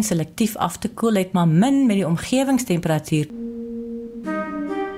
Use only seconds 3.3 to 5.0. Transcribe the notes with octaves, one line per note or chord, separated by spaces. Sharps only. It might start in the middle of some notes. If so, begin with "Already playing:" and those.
Already playing: A#3
G3 D#4
D4
D#4 G4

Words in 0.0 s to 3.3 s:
selektief af te koel het maar min met die omgewingstemperatuur